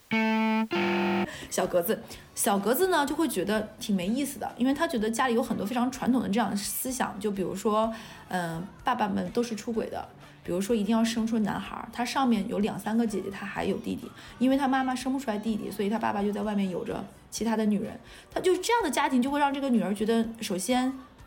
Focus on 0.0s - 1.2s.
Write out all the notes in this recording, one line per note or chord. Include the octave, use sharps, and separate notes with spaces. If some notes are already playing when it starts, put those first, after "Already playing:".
A3
G3 F4